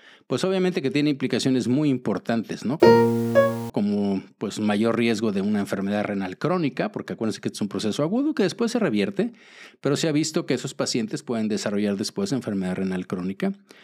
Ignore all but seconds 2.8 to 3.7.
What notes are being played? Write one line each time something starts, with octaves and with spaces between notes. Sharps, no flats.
A#2 A#3 A#4
C#5